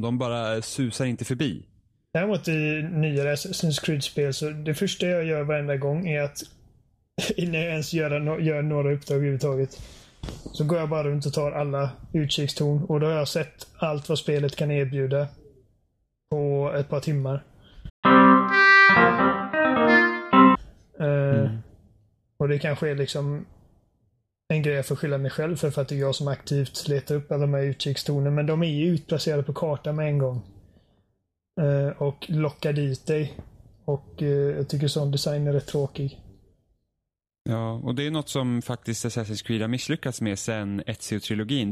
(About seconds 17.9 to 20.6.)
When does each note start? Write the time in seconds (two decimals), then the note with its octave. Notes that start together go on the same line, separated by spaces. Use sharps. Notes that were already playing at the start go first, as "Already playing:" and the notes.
18.05 G3 C4
18.51 G4
18.89 G3
18.96 F3 A#3
19.19 G3 C4
19.53 D#4
19.65 C4
19.76 A#3 D#4
19.87 F4
20.33 G3 C4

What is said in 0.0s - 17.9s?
De bara susar inte förbi. Däremot i nyare Assassin's Creed-spel så det första jag gör varenda gång är att innan jag ens gör, gör några uppdrag överhuvudtaget så går jag bara runt och tar alla utkikstorn och då har jag sett allt vad spelet kan erbjuda. På ett par timmar.